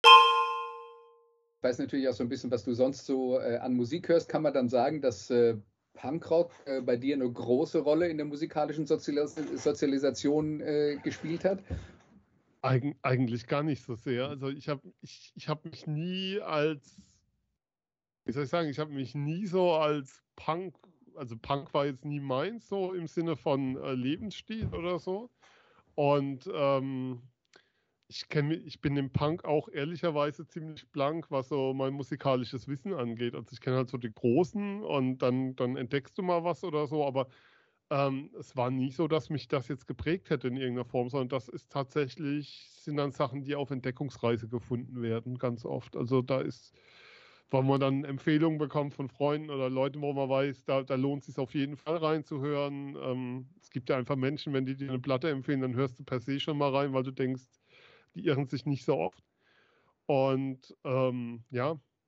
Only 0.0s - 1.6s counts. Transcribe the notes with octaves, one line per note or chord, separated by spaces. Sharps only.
A#4 A5 C6 D#7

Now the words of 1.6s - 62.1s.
weiß natürlich auch so ein bisschen, was du sonst so äh, an Musik hörst, kann man dann sagen, dass äh, Punkrock äh, bei dir eine große Rolle in der musikalischen Sozialis Sozialisation äh, gespielt hat? Eig eigentlich gar nicht so sehr. Also ich habe ich, ich hab mich nie als, wie soll ich sagen, ich habe mich nie so als Punk, also Punk war jetzt nie meins, so im Sinne von äh, Lebensstil oder so. Und ähm, ich, kenn, ich bin im Punk auch ehrlicherweise ziemlich blank, was so mein musikalisches Wissen angeht. Also ich kenne halt so die Großen und dann, dann entdeckst du mal was oder so, aber ähm, es war nie so, dass mich das jetzt geprägt hätte in irgendeiner Form, sondern das ist tatsächlich, sind dann Sachen, die auf Entdeckungsreise gefunden werden, ganz oft. Also da ist, weil man dann Empfehlungen bekommt von Freunden oder Leuten, wo man weiß, da, da lohnt es sich auf jeden Fall reinzuhören. Ähm, es gibt ja einfach Menschen, wenn die dir eine Platte empfehlen, dann hörst du per se schon mal rein, weil du denkst, die irren sich nicht so oft. Und ähm, ja,